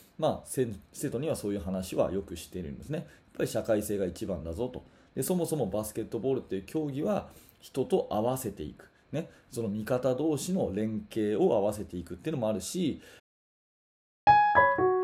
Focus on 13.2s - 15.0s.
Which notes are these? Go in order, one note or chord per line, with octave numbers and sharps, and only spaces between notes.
G#5
C#5 B5 G#6
F#4